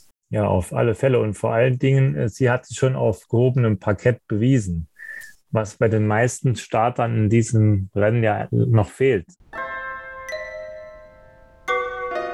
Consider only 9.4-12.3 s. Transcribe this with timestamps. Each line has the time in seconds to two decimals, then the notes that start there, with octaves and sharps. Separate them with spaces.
9.53 C5 E5 A5
10.29 D#5 B6
11.68 F#4 B4 D6 C7
12.11 F4 D#5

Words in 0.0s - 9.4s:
Ja, auf alle Fälle. Und vor allen Dingen, äh, sie hat sich schon auf gehobenem Parkett bewiesen, was bei den meisten Startern in diesem Rennen ja noch fehlt.